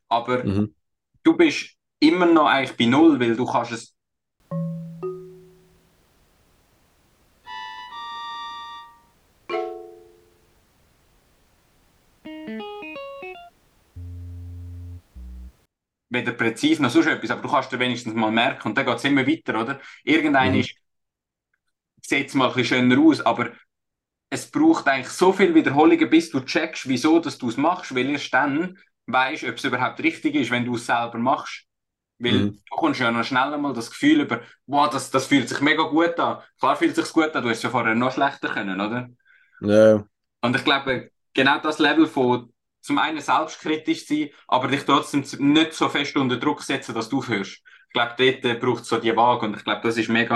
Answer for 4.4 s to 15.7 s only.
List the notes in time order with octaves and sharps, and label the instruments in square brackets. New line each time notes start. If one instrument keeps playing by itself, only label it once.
[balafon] E3
F#4
[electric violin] A5 B5
A#5 D6
[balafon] F4 G#4 A4 E5 F#5
[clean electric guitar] D#4
A3
G#4
D#4
C#5
F#4
F5
[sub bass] F2
B1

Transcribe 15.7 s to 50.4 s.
weder präzise noch sonst etwas, aber du kannst dir wenigstens mal merken und dann geht es immer weiter, oder? Irgendein Mhm. ist, sieht es mal ein bisschen schöner aus, aber es braucht eigentlich so viele Wiederholungen, bis du checkst, wieso dass du es machst, weil erst dann weißt, ob es überhaupt richtig ist, wenn du es selber machst. Weil Mhm. du kommst ja noch schnell mal das Gefühl über, wow, das, das fühlt sich mega gut an. Klar fühlt es sich gut an, du hast es ja vorher noch schlechter können, oder? Ja. Und ich glaube, genau das Level von zum einen selbstkritisch sein, aber dich trotzdem nicht so fest unter Druck setzen, dass du aufhörst. Ich glaube, dort äh, braucht es so die Waage und ich glaube, das ist mega